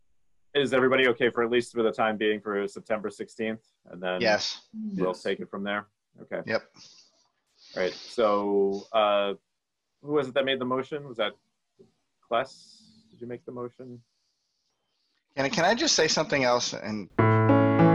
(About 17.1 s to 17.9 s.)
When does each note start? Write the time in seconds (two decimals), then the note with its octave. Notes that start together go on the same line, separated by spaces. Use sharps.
17.19 A2
17.49 C#4
17.79 E3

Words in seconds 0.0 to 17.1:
is everybody okay for at least for the time being for September 16th? And then Yes. we'll Yes. take it from there. Okay. Yep. All right. So, uh, who was it that made the motion? Was that Kless? Did you make the motion? can I, can I just say something else? And